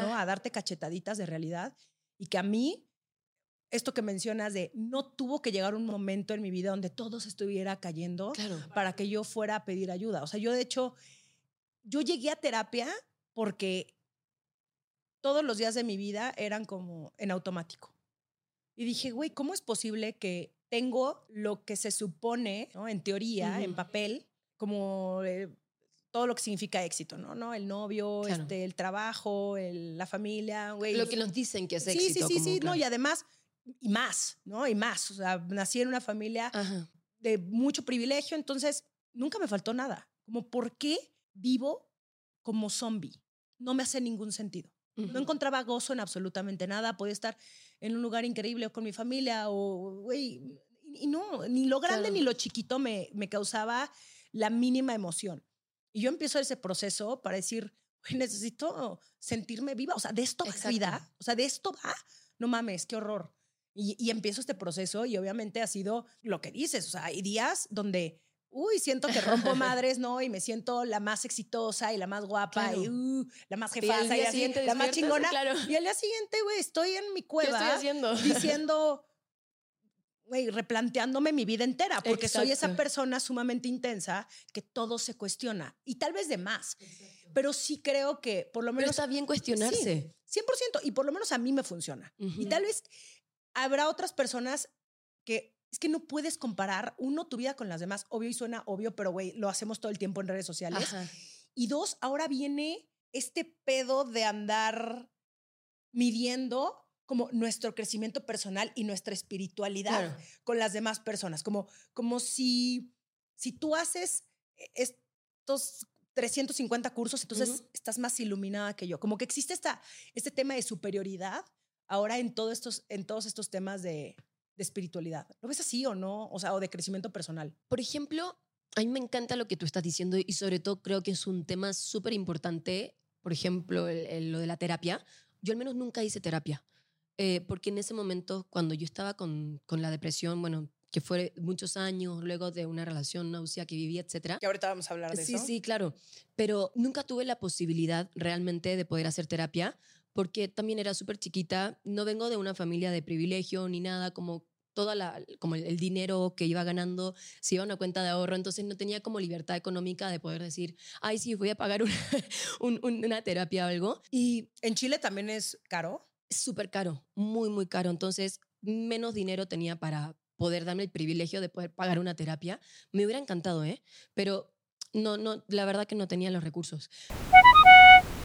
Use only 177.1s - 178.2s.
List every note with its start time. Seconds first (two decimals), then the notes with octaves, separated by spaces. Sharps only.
177.33 F#5
177.44 B5
177.54 D#6
177.65 F#5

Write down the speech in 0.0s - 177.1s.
¿no? A darte cachetaditas de realidad. Y que a mí, esto que mencionas de no tuvo que llegar un momento en mi vida donde todo se estuviera cayendo claro. para que yo fuera a pedir ayuda. O sea, yo de hecho, yo llegué a terapia porque todos los días de mi vida eran como en automático. Y dije, güey, ¿cómo es posible que tengo lo que se supone, ¿no? en teoría, uh -huh. en papel, como eh, todo lo que significa éxito, ¿no? ¿No? El novio, Claro. este, el trabajo, el- la familia, güey. Lo que nos dicen que es sí, éxito. sí, sí, sí, no, claro. y además, y más, ¿no? Y más. O sea, nací en una familia Ajá. de mucho privilegio, entonces nunca me faltó nada. Como, ¿por qué vivo como zombie? No me hace ningún sentido. No encontraba gozo en absolutamente nada. Podía estar en un lugar increíble o con mi familia o, güey, y no, ni lo grande Claro. ni lo chiquito me, me causaba la mínima emoción. Y yo empiezo ese proceso para decir, güey, necesito sentirme viva. O sea, de esto va la Exacto. vida. O sea, de esto va. No mames, qué horror. Y, y empiezo este proceso y obviamente ha sido lo que dices. O sea, hay días donde, uy, siento que rompo madres, ¿no? Y me siento la más exitosa y la más guapa Claro. y uh, la más jefasa y, así, la más chingona. claro. Y al día siguiente, güey, estoy en mi ¿Qué cueva estoy haciendo? diciendo, güey, replanteándome mi vida entera, porque soy esa persona sumamente intensa que todo se cuestiona y tal vez de más. Pero sí creo que por lo Pero menos está bien cuestionarse. Sí, 100%. Y por lo menos a mí me funciona. Ujú. Y tal vez habrá otras personas que es que no puedes comparar, uno, tu vida con las demás. Obvio y suena obvio, pero güey, lo hacemos todo el tiempo en redes sociales. Ajá. Y dos, ahora viene este pedo de andar midiendo como nuestro crecimiento personal y nuestra espiritualidad Claro. con las demás personas. Como, como si, si tú haces estos 350 cursos, entonces estás más iluminada que yo. Como que existe esta, este tema de superioridad ahora en, todos estos, en todos estos temas de, de espiritualidad. ¿Lo ves así o no? O sea, o de crecimiento personal. Por ejemplo, a mí me encanta lo que tú estás diciendo y sobre todo creo que es un tema súper importante. Por ejemplo, el- lo de la terapia. Yo al menos nunca hice terapia. Eh, porque en ese momento, cuando yo estaba con, con la depresión, bueno, que fue muchos años luego de una relación náusea que viví, etcétera. Que ahorita vamos a hablar de Sí, eso. sí, claro. Pero nunca tuve la posibilidad realmente de poder hacer terapia porque también era súper chiquita. No vengo de una familia de privilegio ni nada, como toda la, como el, dinero que iba ganando se iba a una cuenta de ahorro, entonces no tenía como libertad económica de poder decir, ay, sí, voy a pagar una, un- un- una terapia o algo. Y En Chile también es caro. súper caro, muy, muy caro. Entonces, menos dinero tenía para poder darme el privilegio de poder pagar una terapia. Me hubiera encantado, ¿eh? Pero no, no, la verdad que no tenía los recursos.